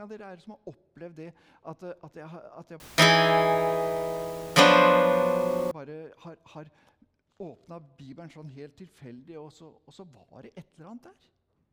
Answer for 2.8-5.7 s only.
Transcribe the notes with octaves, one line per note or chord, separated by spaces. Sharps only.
E3 D#4 E4 G#4
F3 F#3 B3 D4 C5